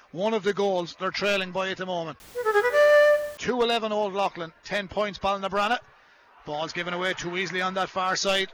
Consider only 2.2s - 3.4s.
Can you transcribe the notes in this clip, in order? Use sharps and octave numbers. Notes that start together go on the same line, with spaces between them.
B4
A4
G#4
B4
D5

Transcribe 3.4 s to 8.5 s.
2 11 Old Leighlin, 10 points Ballinabranna. Ball's given away too easily on that far side.